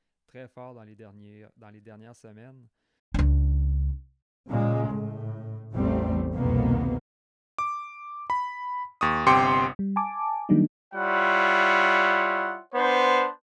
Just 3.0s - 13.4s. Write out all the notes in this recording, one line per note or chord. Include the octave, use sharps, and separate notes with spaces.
C#2 D4
A#2 C#3 G#3
A2
A1 E2 G3 A3 C4
C2 F2 B2 D#3 A#3 B3
D6
B5
D#2 C#6 D#6
G1 C3 G5 C6 D6 C#7
G3
G#5 A5 D6
D#3 F#3 G3 A#3 D4 D#4
G3 E4 F4 C#5 F#5
B3 D4 C5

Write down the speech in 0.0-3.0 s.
très fort dans les, derniers, dans les dernières semaines